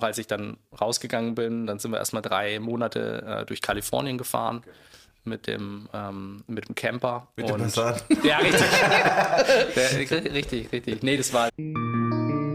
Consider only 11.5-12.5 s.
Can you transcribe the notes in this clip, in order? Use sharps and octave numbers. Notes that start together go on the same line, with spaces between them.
D#3
A#2 D6
A#2
D#4
D3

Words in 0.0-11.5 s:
als ich dann rausgegangen bin, dann sind wir erstmal drei Monate äh, durch Kalifornien gefahren. Okay mit dem, ähm, mit dem Camper. Mit und, dem Passat. Ja, richtig. ja, richtig, richtig. Nee, das war,